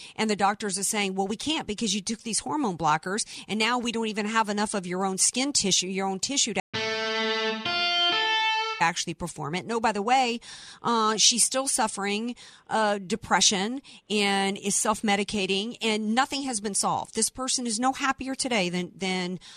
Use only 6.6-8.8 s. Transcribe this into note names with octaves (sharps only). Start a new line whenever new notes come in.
A3
F4
A4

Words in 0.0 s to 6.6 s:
and the doctors are saying, "Well, we can't because you took these hormone blockers, and now we don't even have enough of your own skin tissue, your own tissue to